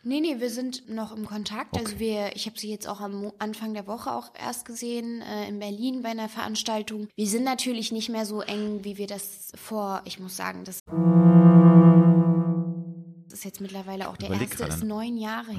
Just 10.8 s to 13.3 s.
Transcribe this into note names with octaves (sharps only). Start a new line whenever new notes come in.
E3 F3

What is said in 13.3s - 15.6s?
ist jetzt mittlerweile auch der Überleg erste, ist neun Jahre ja.